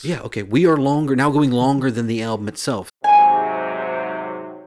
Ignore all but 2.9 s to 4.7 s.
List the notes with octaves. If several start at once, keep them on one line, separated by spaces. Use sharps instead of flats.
G#2 C3 F#3 G#5